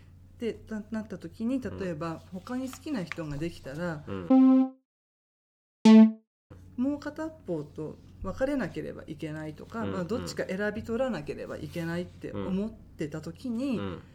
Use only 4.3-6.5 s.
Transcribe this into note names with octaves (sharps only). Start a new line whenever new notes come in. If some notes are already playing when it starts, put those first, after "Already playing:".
Already playing: C4
A3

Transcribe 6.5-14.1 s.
もう片方と別れなければいけないとか、まあ、どっちか選び取らなければいけないって思ってた時に、